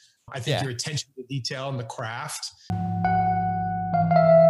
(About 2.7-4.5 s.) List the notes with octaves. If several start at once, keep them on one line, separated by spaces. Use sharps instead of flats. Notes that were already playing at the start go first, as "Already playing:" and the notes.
Already playing: G#2 F3 F#5
G#1 F#5
G#1
E3 F5
F5
E5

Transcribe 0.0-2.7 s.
I think yeah. your attention to detail and the craft